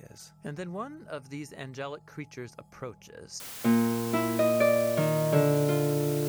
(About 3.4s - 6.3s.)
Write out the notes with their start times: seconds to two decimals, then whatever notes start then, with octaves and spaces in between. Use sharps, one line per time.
3.64 A#2
4.13 E4
4.39 D#5
4.60 D5
4.97 D#3
5.32 D3
5.69 F4